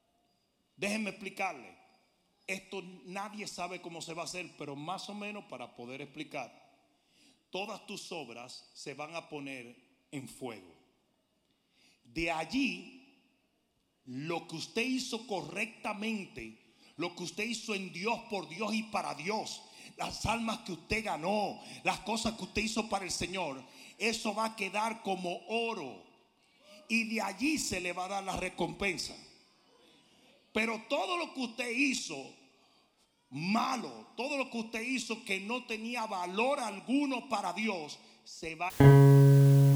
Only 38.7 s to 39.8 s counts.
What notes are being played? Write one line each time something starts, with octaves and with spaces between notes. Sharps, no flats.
C#3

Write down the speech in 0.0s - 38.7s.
Déjenme explicarle. Esto nadie sabe cómo se va a hacer, pero más o menos para poder explicar. Todas tus obras se van a poner en fuego. De allí, lo que usted hizo correctamente, lo que usted hizo en Dios, por Dios y para Dios, las almas que usted ganó, las cosas que usted hizo para el Señor, eso va a quedar como oro. Y de allí se le va a dar la recompensa. Pero todo lo que usted hizo malo, todo lo que usted hizo que no tenía valor alguno para Dios, se va